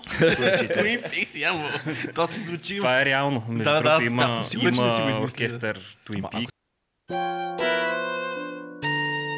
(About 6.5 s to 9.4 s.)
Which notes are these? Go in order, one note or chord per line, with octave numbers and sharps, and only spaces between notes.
F3 F4 C#5 G5
B3 E4 F#4 A#4 B4
C5
D4
D3 A#5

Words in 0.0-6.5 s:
Twin Peaks, ямо. То си звучи. Това е реално. Между Да, да, има, аз съм сигурен, че не си го измислил. оркестър Twin Ама ако Peaks.